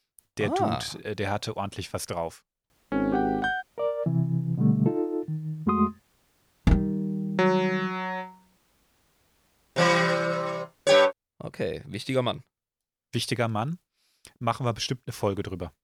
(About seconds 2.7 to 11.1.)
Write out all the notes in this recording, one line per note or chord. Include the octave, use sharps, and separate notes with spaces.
G#1 C#4
G4 F#5 G5
F#5 G6
A#4 D5
C3 E3
B2 D3 G3 A3
D#4 F4 A4
D#3
F2 G#3 A3 F#4 C6 D#6
D#3 G3
F#3
C3 E3 G3
G2 G4 C#5